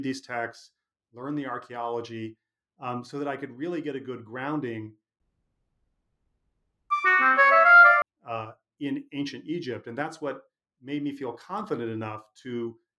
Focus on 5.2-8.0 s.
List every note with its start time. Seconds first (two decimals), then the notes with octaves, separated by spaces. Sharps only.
6.91 D6
7.05 F#4
7.21 C4
7.38 C#5
7.52 E5
7.65 F5
7.85 D5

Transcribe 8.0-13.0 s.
uh, in ancient Egypt. And that's what made me feel confident enough to